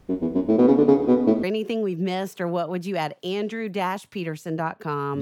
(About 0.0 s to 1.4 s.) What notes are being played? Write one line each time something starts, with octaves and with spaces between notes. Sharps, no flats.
F#2
E2
F#2
A2
B2
C#3
D3
C#3
B2
A2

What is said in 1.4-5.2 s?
anything we've missed or what would you add? Andrew-peterson.com.